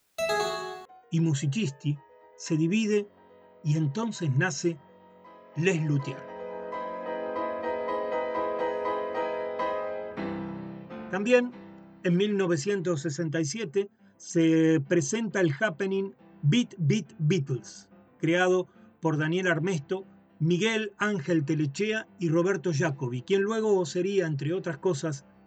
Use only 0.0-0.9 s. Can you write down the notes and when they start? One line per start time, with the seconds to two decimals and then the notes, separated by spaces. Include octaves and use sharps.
0.19 E5
0.29 G#4
0.40 F#4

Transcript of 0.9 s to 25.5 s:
y Musicisti se divide y entonces nace Les Luthiers. También en 1967 se presenta el happening Beat Beat Beatles, creado por Daniel Armesto, Miguel Ángel Telechea y Roberto Jacobi, quien luego sería, entre otras cosas,